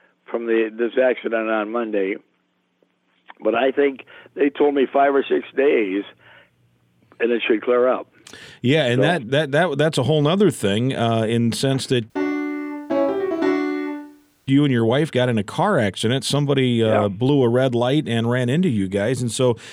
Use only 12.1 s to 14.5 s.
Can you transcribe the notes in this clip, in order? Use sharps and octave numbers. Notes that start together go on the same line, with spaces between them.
D4 F#4
C#4 E4
G4
F#4
E4
D4 F#4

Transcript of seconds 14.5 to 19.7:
you and your wife got in a car accident. Somebody uh, yeah. blew a red light and ran into you guys, and so